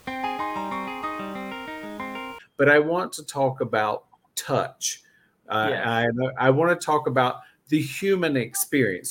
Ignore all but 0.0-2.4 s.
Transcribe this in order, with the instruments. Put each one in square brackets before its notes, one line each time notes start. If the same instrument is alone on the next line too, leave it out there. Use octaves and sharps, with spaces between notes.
[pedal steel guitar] C4 [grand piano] G5
[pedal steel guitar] G#4 [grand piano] G#5
[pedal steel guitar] D#4 [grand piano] C6
[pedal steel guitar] G3 [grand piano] A#5
[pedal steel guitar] C4 [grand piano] C#6
[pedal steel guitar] G#4
[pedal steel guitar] D#4 [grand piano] D#6
[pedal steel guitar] G3
C4
A#4
D#4
G#3
[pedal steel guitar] C4 [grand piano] C6
[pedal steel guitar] A#4